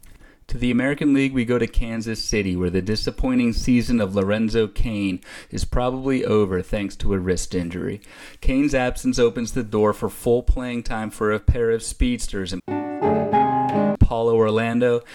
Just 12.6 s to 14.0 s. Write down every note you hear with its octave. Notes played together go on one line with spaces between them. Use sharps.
D4 F#4
F#2 D3 A3 G4 G#4 A5
D#2 C3 C4 G#4 G#5
D#3 G#3 D4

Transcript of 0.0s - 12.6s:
To the American League, we go to Kansas City, where the disappointing season of Lorenzo Cain is probably over thanks to a wrist injury. Cain's absence opens the door for full playing time for a pair of speedsters in